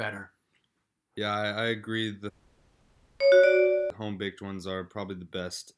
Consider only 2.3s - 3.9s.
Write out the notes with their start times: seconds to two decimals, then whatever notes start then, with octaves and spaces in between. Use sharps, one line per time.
3.20 C#5
3.32 F#4
3.43 D5